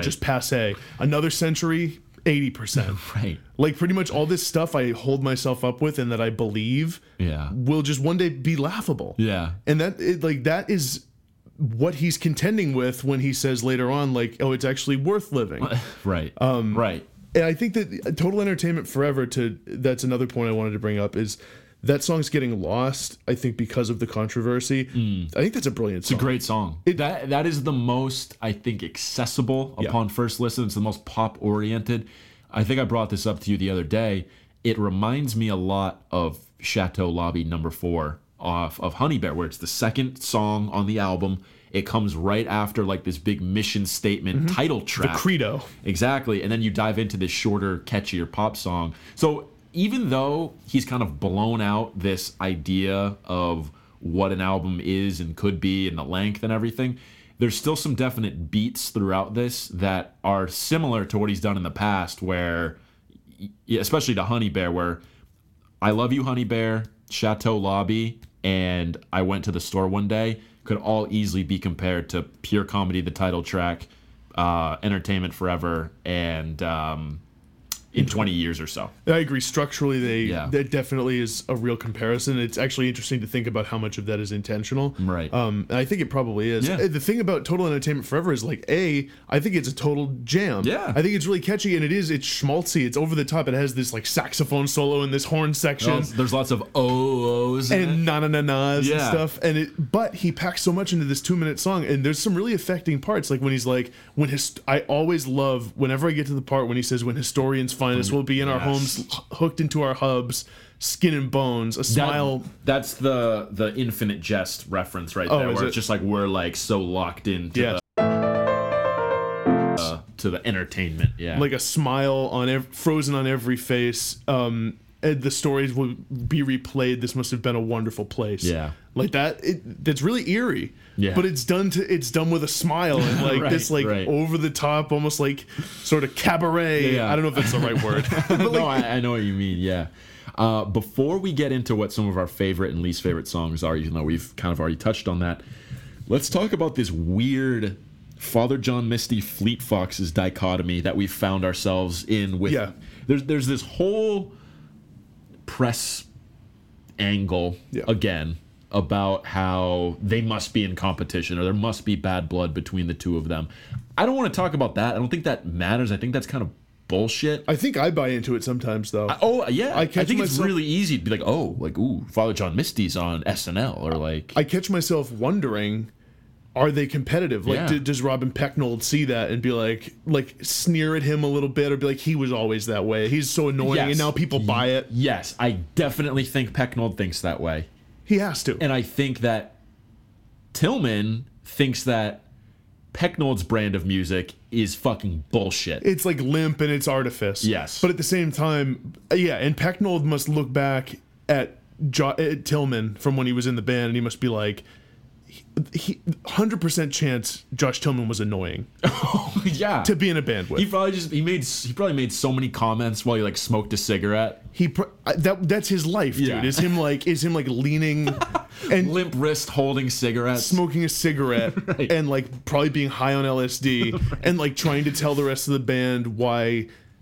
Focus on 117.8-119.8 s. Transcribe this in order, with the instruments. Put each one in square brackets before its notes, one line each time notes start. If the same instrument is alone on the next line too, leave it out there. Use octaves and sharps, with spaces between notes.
[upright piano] A2 E3 A3 [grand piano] E5
[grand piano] D5
D5
C5
D5
C5
A#4
C5
[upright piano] C3 F3 A3